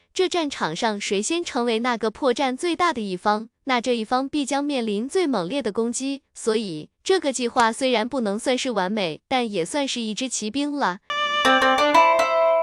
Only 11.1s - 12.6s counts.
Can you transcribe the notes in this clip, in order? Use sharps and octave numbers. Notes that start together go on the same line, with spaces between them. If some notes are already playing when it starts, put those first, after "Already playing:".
Already playing: D5
C4
C4
D4
E4 C5
E4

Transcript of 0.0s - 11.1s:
这战场上谁先成为那个破绽最大的一方，那这一方必将面临最猛烈的攻击。所以，这个计划虽然不能算是完美，但也算是一支骑兵了。